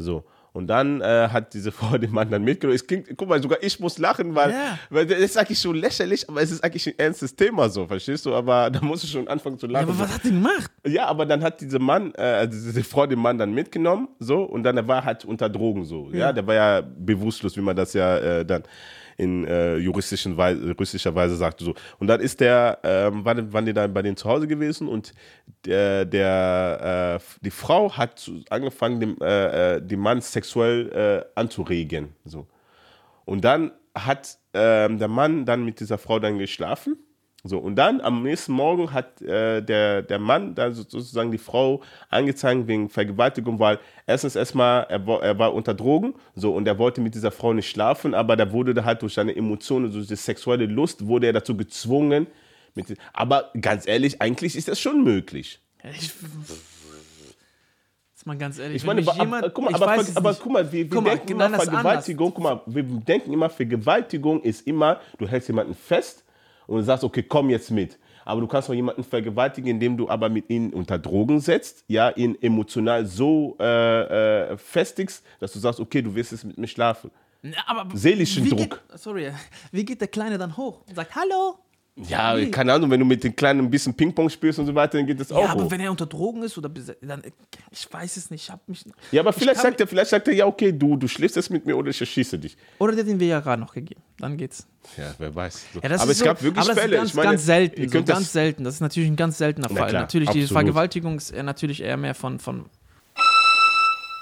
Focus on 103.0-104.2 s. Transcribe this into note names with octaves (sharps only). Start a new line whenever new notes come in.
E6